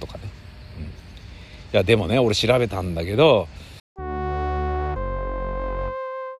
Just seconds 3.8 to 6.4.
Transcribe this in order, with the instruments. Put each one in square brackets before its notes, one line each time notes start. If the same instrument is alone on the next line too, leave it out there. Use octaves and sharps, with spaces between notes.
[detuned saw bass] D2 [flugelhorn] F#4
[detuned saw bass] F#1 [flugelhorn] C5